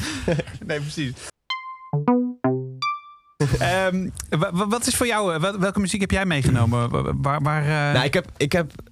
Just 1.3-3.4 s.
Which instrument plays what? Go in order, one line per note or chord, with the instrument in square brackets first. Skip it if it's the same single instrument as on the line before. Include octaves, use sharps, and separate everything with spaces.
[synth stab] C6
D3
B3
C3
D6